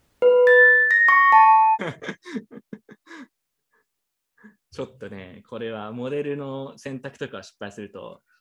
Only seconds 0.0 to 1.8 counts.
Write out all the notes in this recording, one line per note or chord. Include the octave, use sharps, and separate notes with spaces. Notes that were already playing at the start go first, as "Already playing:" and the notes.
B4
A6
A#6
C#6
A5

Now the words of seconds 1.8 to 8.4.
ちょっとね、これはモデルの選択とかを失敗すると、